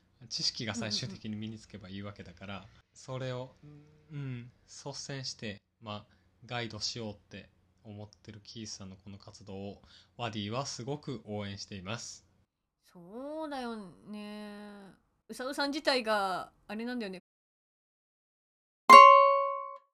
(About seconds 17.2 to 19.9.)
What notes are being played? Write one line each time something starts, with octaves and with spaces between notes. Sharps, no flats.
C#5 C6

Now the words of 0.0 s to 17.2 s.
知識が最終的に身につけばいいわけだから、それをうん率先して、まあ、ガイドしようって思ってるキースさんのこの活動をワディはすごく応援しています。そうだよねうさうさん自体があれなんだよね。